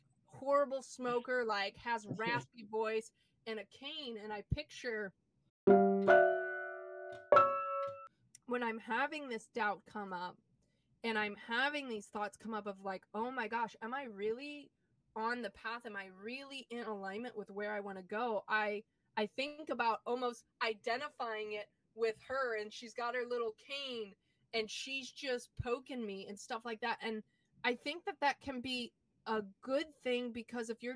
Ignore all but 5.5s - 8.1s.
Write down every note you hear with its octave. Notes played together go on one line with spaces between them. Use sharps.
G3 F5
F#4 D5 E5 F5 F#6
C#5 E6